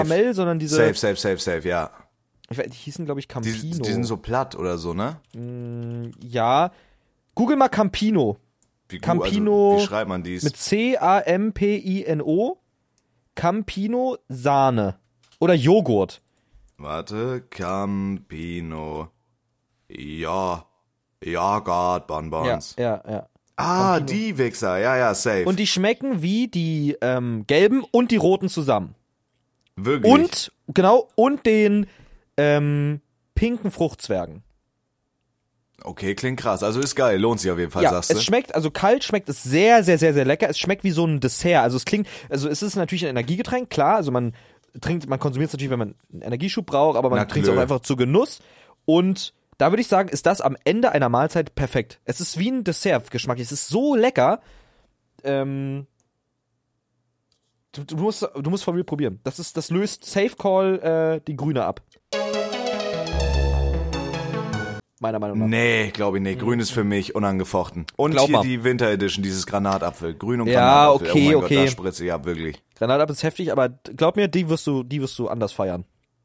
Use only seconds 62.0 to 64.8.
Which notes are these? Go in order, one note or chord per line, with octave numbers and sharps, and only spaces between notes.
G#3 C#5
G#3 E5
B3 F#5
E5
G#3
D#5
E3 E5
G#5
C#2
A5
C#2 A5
C#2
E3
C#3 A5
E3 G#5
A3
G#2 F#5